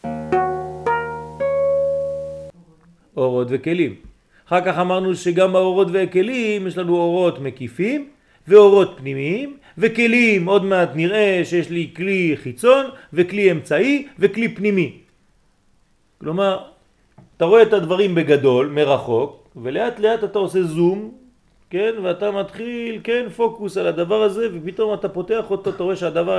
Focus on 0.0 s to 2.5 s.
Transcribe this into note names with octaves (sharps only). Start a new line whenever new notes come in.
D#2
F#4
A#4
C#5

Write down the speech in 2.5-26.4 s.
אורות וכלים. אחר כך אמרנו שגם באורות והכלים יש לנו אורות מקיפים ואורות פנימיים וכלים, עוד מעט נראה שיש לי כלי חיצון וכלי אמצעי וכלי פנימי. כלומר, אתה רואה את הדברים בגדול, מרחוק, ולאט לאט אתה עושה זום כן, ואתה מתחיל, כן, פוקוס על הדבר הזה, ופתאום אתה פותח אותו, אתה רואה שהדבר